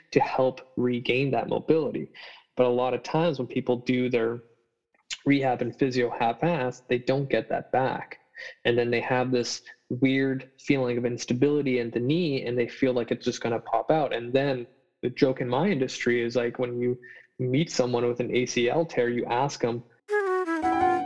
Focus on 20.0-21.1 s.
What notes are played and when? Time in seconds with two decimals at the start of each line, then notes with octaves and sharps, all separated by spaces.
20.10 G#4
20.21 G4
20.27 F#4
20.46 E4
20.57 D#4
20.62 E4 F#5
20.72 G5
20.80 F4 F#5